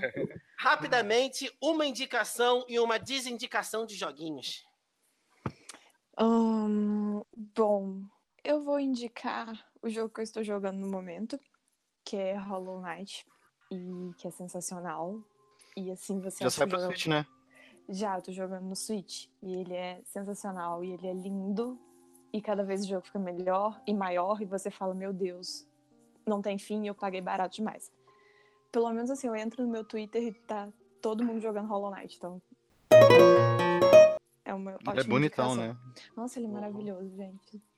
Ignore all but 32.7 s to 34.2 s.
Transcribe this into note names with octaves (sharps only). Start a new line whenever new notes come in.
A#2 D#5
C#5
B4
F3 C#5
A#2
F3
F#2 C#5
D#5